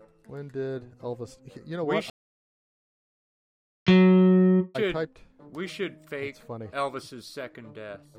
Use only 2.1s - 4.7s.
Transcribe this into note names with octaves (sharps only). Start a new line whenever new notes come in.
F#3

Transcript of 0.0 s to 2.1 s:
when did Elvis? You know We what?